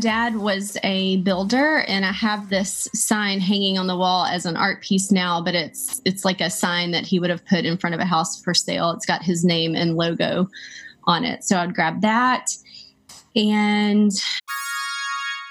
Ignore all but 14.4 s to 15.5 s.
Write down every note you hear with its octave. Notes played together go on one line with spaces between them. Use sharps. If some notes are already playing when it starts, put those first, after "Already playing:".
C#6 D#6 F6 G#6 A#6 C#7